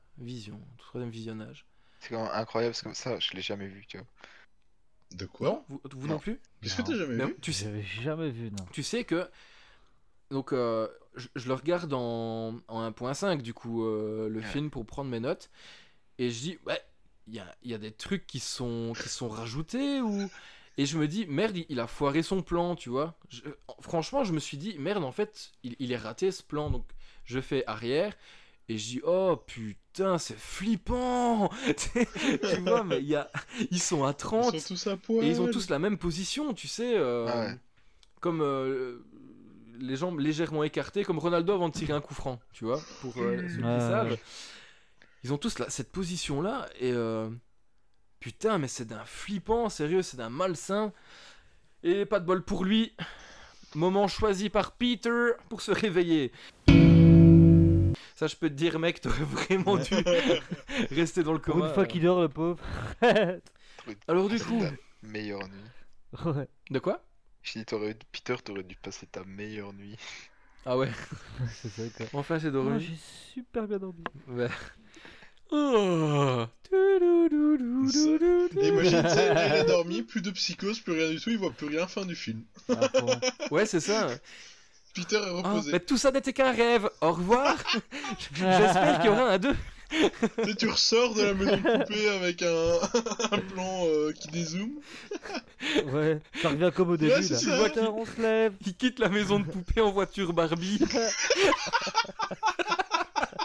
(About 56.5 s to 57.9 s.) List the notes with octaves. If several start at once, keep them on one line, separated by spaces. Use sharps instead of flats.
F#1 E3 C#4